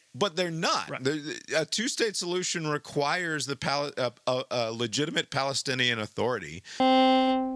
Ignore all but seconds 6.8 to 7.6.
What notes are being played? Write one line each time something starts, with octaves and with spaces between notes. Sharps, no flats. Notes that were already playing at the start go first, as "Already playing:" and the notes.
Already playing: C4